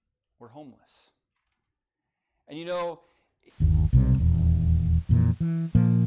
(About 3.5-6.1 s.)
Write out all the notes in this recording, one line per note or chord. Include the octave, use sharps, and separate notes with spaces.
G1 D#2
B1 C3 G3
D#1 E2
F2 A#2 E3
E3
A#2 F3 A#3